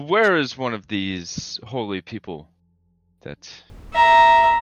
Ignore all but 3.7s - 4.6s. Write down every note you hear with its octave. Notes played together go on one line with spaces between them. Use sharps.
E5 A#5